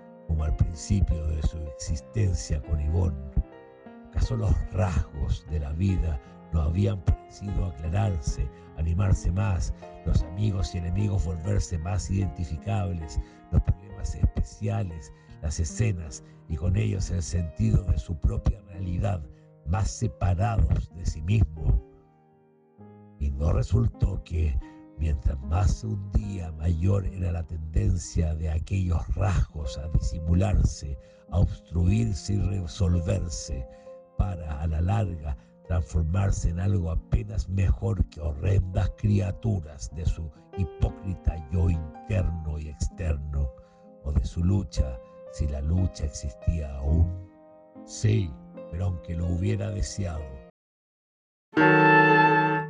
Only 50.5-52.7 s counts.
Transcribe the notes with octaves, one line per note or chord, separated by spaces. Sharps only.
D#3 F#3 A4 A5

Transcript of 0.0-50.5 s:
como al principio de su existencia con Ivonne, ¿Acaso los rasgos de la vida. No habían parecido aclararse, animarse más, los amigos y enemigos volverse más identificables, los problemas especiales, las escenas y con ellos el sentido de su propia realidad más separados de sí mismo? Y no resultó que, mientras más se hundía, mayor era la tendencia de aquellos rasgos a disimularse, a obstruirse y resolverse, para a la larga transformarse en algo apenas mejor que horrendas criaturas de su hipócrita yo interno y externo, o de su lucha, si la lucha existía aún. Sí, pero aunque lo hubiera deseado,